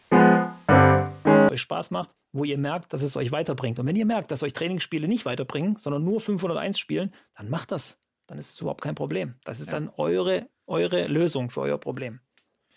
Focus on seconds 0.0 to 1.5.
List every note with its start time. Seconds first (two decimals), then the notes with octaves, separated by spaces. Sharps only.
0.11 F3 G#3 B3
0.69 G2 D3 G3 C4
1.25 D#3 G#3 C#4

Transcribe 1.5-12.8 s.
euch Spaß macht, wo ihr merkt, dass es euch weiterbringt. Und wenn ihr merkt, dass euch Trainingsspiele nicht weiterbringen, sondern nur 501 spielen, dann macht das. Dann ist es überhaupt kein Problem. Das ist ja. dann eure, eure Lösung für euer Problem.